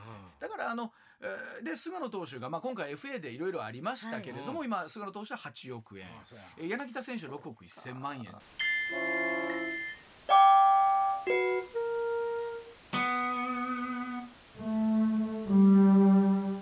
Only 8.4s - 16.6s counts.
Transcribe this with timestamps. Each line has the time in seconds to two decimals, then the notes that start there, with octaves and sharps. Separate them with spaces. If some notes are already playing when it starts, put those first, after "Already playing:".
8.59 A6 C7 G7
8.91 F3 C#4 E4
9.50 A#6
10.29 D5 F5 G5 D6
11.27 F#4 B4
11.75 A#4
12.94 B3
14.58 A3
15.48 G3